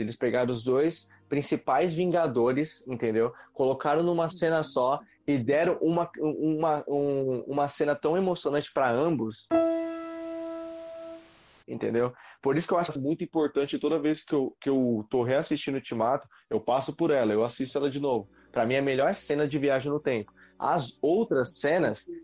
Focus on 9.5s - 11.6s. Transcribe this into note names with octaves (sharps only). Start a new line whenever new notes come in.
E4 E5